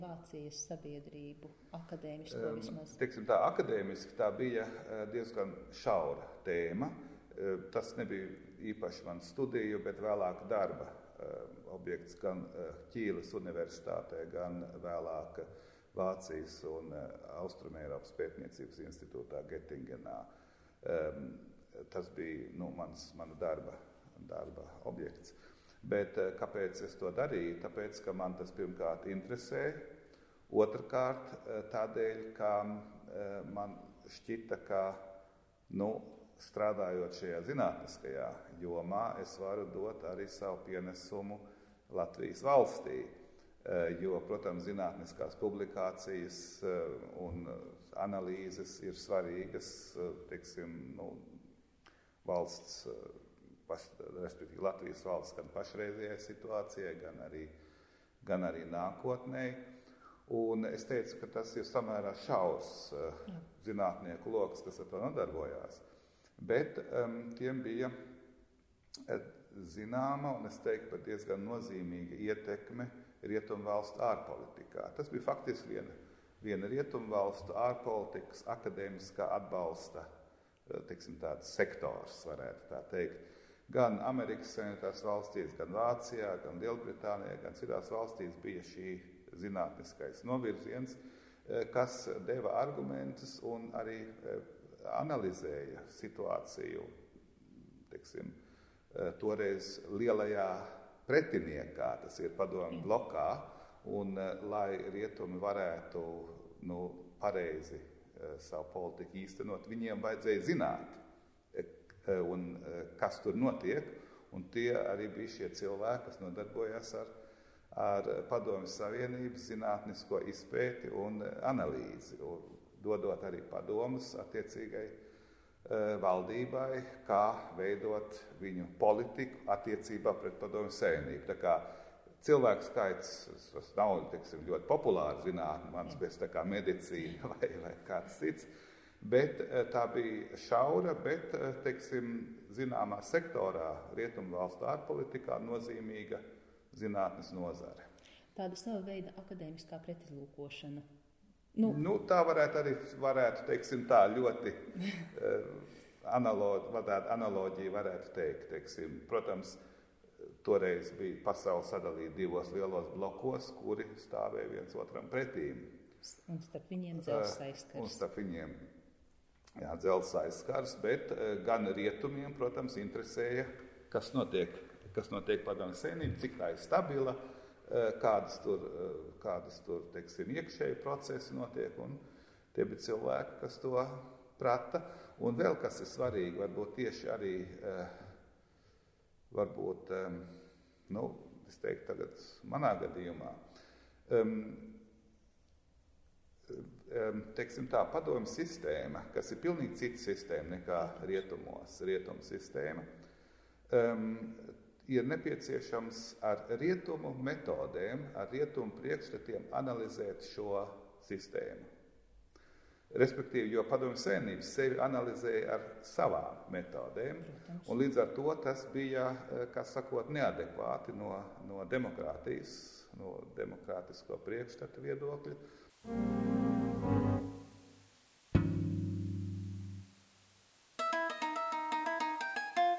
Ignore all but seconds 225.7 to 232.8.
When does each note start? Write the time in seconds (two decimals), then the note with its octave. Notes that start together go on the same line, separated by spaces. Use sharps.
225.87 A#1 G3 G#3 A#3 C4
226.81 G#1 G2 D#3 G#3 B3 C#4
228.35 G2 D#3 F3 C#4
230.79 E5
230.93 E4
231.10 D#5
231.22 D#4
231.36 E5
231.52 D#4
231.72 D#4
231.86 E4
232.00 D#4
232.21 G5
232.36 G#5
232.57 F4